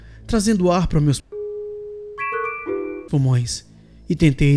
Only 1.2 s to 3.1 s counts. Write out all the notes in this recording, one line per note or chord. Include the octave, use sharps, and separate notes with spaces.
G#4
C#6 G#6 B6 D7 E7
A4 A#4 C#6 F#6
D6 D7
D#4 F4 G4 B4